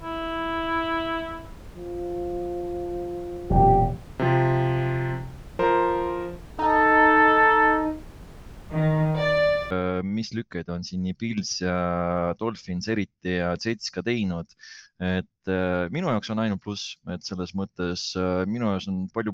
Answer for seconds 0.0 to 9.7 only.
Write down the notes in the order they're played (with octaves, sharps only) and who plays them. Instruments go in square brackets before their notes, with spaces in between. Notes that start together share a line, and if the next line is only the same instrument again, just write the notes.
[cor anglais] E4
[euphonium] F3
[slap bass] E1 [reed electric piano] F#2 A#2 [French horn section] G4
[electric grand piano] C3 F3
F3 A#4 C5
[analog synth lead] D#4 [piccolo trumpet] A4
[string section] D#3
D5